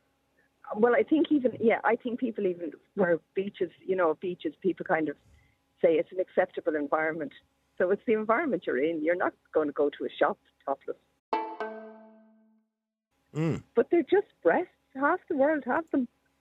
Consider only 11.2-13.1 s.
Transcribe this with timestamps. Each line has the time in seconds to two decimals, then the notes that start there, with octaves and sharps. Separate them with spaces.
11.33 E4 A4
11.60 A3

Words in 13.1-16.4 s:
Mm. But they're just breasts. Half the world have them.